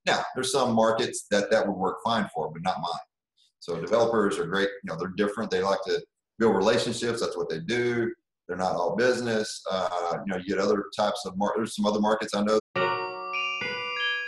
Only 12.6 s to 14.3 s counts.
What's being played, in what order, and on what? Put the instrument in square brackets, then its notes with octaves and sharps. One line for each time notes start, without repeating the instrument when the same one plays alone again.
[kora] F#3 A#4 F#5 [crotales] D6
[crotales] D7 D#7 F7
[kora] B4 [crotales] C7
[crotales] G#6 G7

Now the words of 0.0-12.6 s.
Now, there's some markets that that would work fine for, but not mine. So developers are great. You know, they're different. They like to build relationships. That's what they do. They're not all business. Uh, you know, you get other types of mar- there's some other markets I know